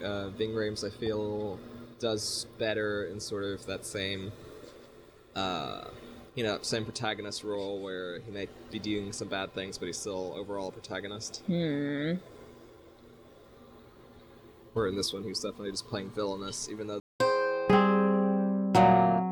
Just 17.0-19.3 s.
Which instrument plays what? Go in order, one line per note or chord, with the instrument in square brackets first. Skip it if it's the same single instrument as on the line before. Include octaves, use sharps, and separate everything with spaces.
[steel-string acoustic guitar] E2 C5 G5
[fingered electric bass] G3 [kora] C4 G#4
[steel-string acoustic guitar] D2 A#2 A#3 [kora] F#3